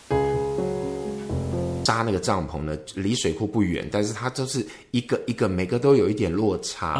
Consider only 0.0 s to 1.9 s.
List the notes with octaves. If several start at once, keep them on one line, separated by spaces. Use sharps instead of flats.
C#2 G#4
C#2
F#3
C#3
G#3
F1
F3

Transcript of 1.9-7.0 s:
扎那个帐篷呢，离水库不远，但是它就是一个一个，每个都有一点落差。